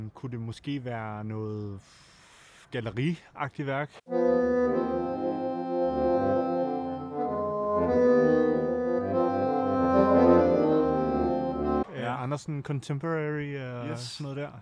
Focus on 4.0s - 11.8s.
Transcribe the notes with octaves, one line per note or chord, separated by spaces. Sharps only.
F3 B3
D#2
D#2
D#2
F3 C4
F3
G#2
F3
F3
F3
F3
D2
F3
G2
F3
F3
D3
F2
D3
D3
B3
F2 G#3
F2
F2
F2
D#2 B3
D#2
D#3
D#2
F3
F3
F3
G2
F3 C4
G2
D3
G2
F2
F2 G3
F2 G#3
B3
F3 C4
D#2 D4
D#3
D#2 C4
D#2
D2
F3
D2
D2
C4